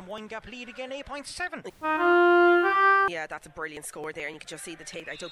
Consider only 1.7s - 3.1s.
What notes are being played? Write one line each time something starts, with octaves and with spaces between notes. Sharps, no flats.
D#4
F4
G4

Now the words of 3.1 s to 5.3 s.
Yeah, that's a brilliant score there, and you can just see the take I took,